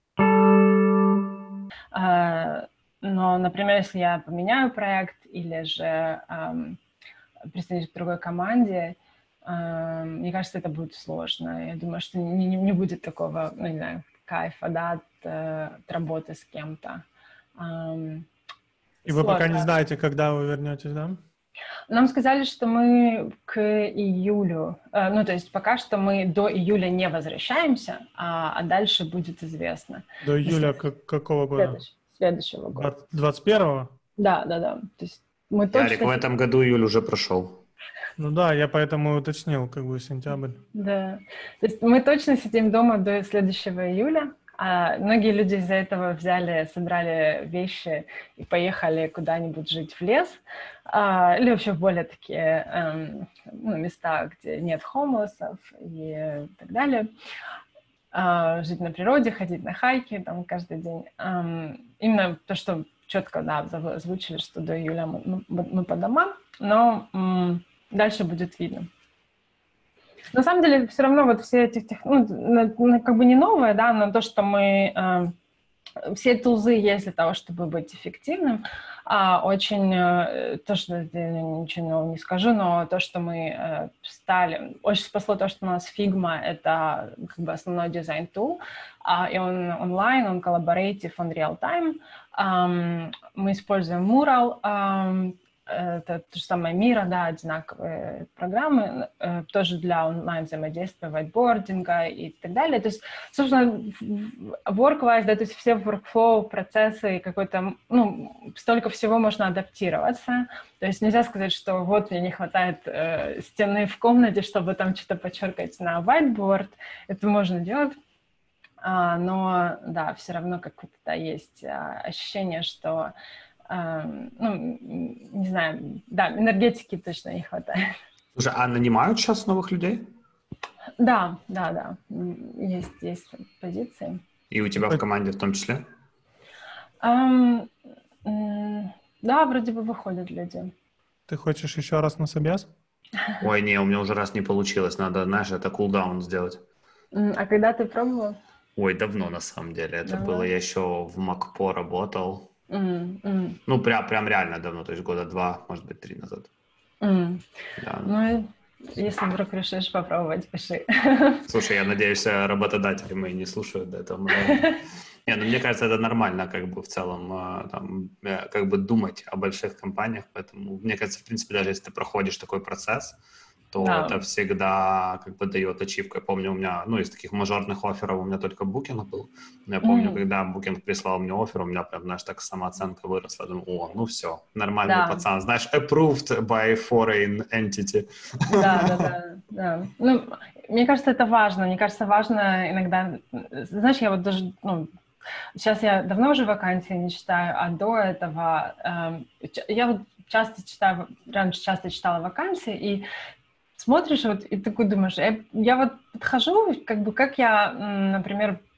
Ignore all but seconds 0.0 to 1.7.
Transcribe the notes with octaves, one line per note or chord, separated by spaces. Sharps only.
G3 A4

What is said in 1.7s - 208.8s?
uh, но, например, если я поменяю проект или же эм, присоединюсь к другой команде, эм, мне кажется, это будет сложно. Я думаю, что не, не, не будет такого, ну, не знаю, кайфа, да, от, э, от работы с кем-то. Эм, И вы пока не знаете, когда вы вернетесь, да? Нам сказали, что мы к июлю, э, ну, то есть пока что мы до июля не возвращаемся, а, а дальше будет известно. До июля как, какого года? Следующий следующего года. 21-го? Да, да, да. То есть мы точно... Ярик, в этом году июль уже прошел. Ну да, я поэтому уточнил, как бы сентябрь. Да. То есть мы точно сидим дома до следующего июля. А многие люди из-за этого взяли, собрали вещи и поехали куда-нибудь жить в лес а, или вообще в более такие эм, ну, места, где нет хомосов и так далее. А, жить на природе, ходить на hike и там каждый день. Именно то, что четко, да, озвучили, что до июля мы, мы по домам, но дальше будет видно. На самом деле, все равно вот все эти, ну, как бы не новое, да, но то, что мы а, все tools ы есть для того, чтобы быть эффективным. А очень, э, то, что ничего нового не скажу, но то, что мы э, стали, очень спасло то, что у нас Figma— это как бы основной дизайн- tool, а, и он онлайн, он коллаборатив, он real-time. Мы используем Mural, это то же самое Мира, да, одинаковые программы, э, тоже для онлайн-взаимодействия, вайтбординга и так далее. То есть, собственно, work-wise, да, то есть все workflow, процессы и какой-то, ну, столько всего можно адаптироваться. То есть нельзя сказать, что вот мне не хватает э, стены в комнате, чтобы там что-то подчеркать на whiteboard. Это можно делать. А, но, да, все равно как-то есть а, ощущение, что ну, не знаю, да, энергетики точно не хватает. Слушай, а нанимают сейчас новых людей? Да, да, да, есть, есть позиции. И у тебя в команде в том числе? Um, да, вроде бы выходят люди. Ты хочешь еще раз на собес? Ой, не, у меня уже раз не получилось. Надо, знаешь, это кулдаун сделать. А когда ты пробовал? Ой, давно на самом деле. Это давно. было, я еще в МакПо работал. Mm, mm. Ну, прям, прям реально давно, то есть года два, может быть, три назад. Mm. Да. Ну, если вдруг решишь попробовать, пиши. Слушай, я надеюсь, работодатели мои не слушают до этого. Не, ну мне кажется, это нормально, как бы в целом, а, там, э, как бы думать о больших компаниях, поэтому мне кажется, в принципе, даже если ты проходишь такой процесс, то да. это всегда как бы дает ачивку. Я помню, у меня, ну, из таких мажорных офферов у меня только Booking был. Я помню, mm. когда Booking прислал мне оффер, у меня прям, знаешь, так самооценка выросла. Думаю, о, ну все, нормальный да. пацан. Знаешь, approved by foreign entity. Да, да, да. да. Ну, мне кажется, это важно. Мне кажется, важно иногда... Знаешь, я вот даже, ну, Сейчас я давно уже вакансии не читаю, а до этого э, я вот часто читаю, раньше часто читала вакансии, и смотришь вот, и такой думаешь, я, я вот подхожу, как бы как я, например,